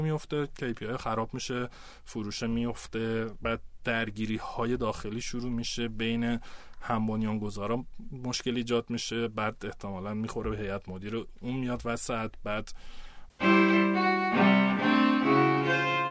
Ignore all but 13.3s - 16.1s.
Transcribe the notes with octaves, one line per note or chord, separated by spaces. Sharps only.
G3 E4 C5
F#4
C3 G3
A3 C4 D4
C#3 E4 F#4
F4 C5